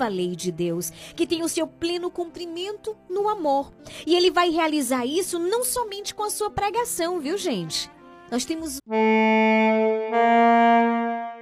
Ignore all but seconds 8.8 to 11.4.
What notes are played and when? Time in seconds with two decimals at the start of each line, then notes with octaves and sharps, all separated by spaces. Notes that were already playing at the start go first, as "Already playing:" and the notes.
8.89 A3
10.10 A#3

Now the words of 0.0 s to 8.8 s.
a lei de Deus, que tem o seu pleno cumprimento no amor. E ele vai realizar isso não somente com a sua pregação, viu, gente? Nós temos